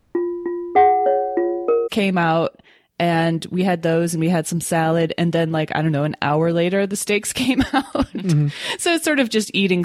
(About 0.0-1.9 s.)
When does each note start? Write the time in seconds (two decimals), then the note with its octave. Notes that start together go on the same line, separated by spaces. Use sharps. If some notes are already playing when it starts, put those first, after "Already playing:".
0.15 F4
0.46 F4
0.75 G#4 F#5
1.06 C#5
1.37 F4
1.68 A#4